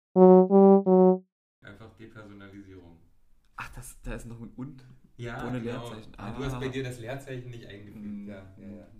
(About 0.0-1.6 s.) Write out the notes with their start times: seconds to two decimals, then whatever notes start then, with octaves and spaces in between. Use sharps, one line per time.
0.16 F#3
0.51 G3
0.86 F#3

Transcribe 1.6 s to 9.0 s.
einfach Depersonalisierung. Ach, das, da ist noch ein Und ja, ohne genau. Leerzeichen. Ah, Du hast bei dir das Leerzeichen nicht eingefügt. Mm. Ja, ja, ja,